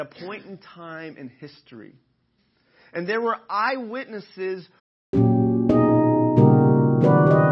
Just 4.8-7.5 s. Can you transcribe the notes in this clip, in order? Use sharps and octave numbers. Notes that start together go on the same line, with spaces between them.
A#2 F#3 C#4 G4
B2 B3 D#4 G#4 D#5
A#2 C#3 G3 F#4 G4 A#4
D#3 F#3 C4 F#4 B4 D5
G4 D#5